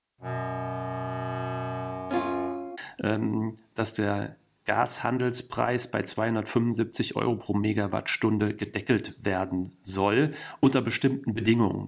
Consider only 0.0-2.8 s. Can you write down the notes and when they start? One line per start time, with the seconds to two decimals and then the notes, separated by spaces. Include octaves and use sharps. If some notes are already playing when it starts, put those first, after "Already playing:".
0.21 F#2 B2
2.11 C#4 F4